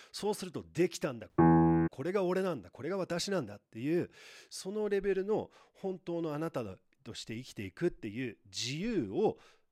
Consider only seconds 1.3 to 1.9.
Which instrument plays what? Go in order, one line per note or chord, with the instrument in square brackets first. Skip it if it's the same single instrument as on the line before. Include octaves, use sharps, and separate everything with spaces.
[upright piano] E2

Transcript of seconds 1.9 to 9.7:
これが俺なんだ。これが私なんだっていうそのレベルの本当のあなたとして生きていくっていう自由を